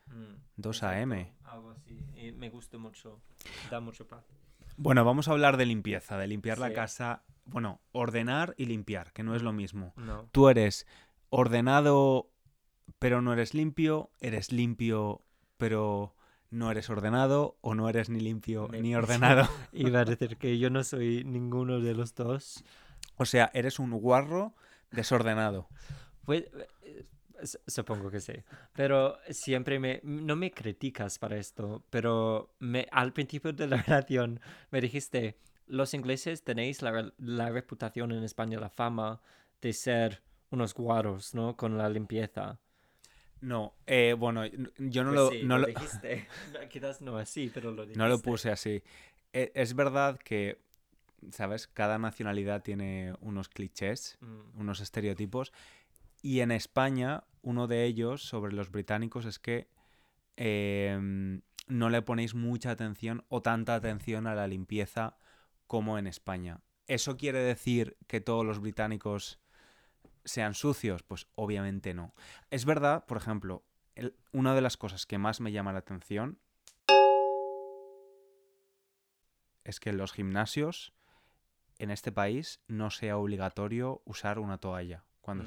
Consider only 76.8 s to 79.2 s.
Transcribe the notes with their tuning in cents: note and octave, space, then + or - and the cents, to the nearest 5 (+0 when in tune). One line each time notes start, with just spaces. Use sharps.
G4 +0 C#5 -25 G#5 +25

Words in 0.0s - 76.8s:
2 exacto, a.m.. Algo así. Y me gusta mucho. Da mucho paz. Bueno, vamos a hablar de limpieza, de limpiar la casa. Bueno, ordenar y limpiar, que no es lo mismo. No. Tú eres ordenado, pero no eres limpio. Eres limpio, pero no eres ordenado. O no eres ni limpio Me- ni ordenado. Iba a decir que yo no soy ninguno de los dos. o sea, eres un guarro desordenado. Pues, eh, supongo que sí. Pero siempre me... No me criticas para esto, pero me, al principio de la relación me dijiste, los ingleses tenéis la, re- la reputación en España, la fama de ser unos guaros, ¿no? Con la limpieza. No, eh, bueno, yo no Pues lo, sí, no lo lo- dijiste. Quizás no así, pero lo dijiste. No lo puse así. E- Es verdad que, ¿sabes? Cada nacionalidad tiene unos clichés, Mm, unos estereotipos. Y en España, uno de ellos sobre los británicos es que em, no le ponéis mucha atención o tanta atención a la limpieza como en España. ¿Eso quiere decir que todos los británicos sean sucios? Pues obviamente no. Es verdad, por ejemplo, el- una de las cosas que más me llama la atención